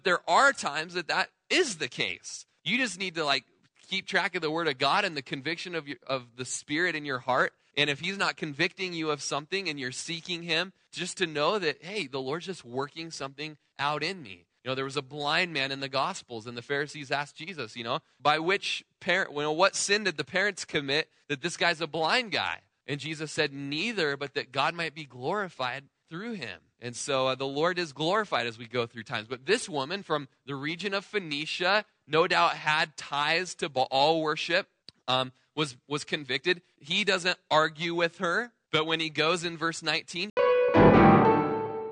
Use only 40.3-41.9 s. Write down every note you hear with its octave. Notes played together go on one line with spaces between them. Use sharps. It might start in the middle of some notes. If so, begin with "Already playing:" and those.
B4 C#5
G#1 G2 A#2 D4 E4 B4
A2 D3 D#3 G3 F#4 G4
A4